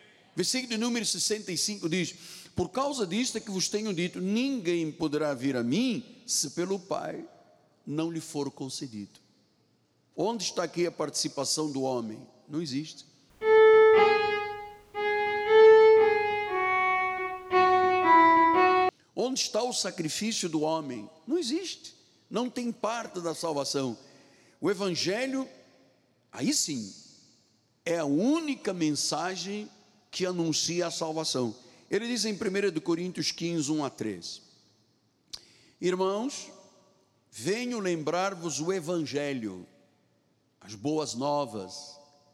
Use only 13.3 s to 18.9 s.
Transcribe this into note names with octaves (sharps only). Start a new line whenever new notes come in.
A4
G#4
G#4
A4
G#4
F#4
F#4
E4
F#4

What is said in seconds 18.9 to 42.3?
Onde está o sacrifício do homem? Não existe não tem parte da salvação. O Evangelho, aí sim, é a única mensagem que anuncia a salvação. Ele diz em 1 Coríntios 15, 1 a 3: Irmãos, venho lembrar-vos o Evangelho, as boas novas,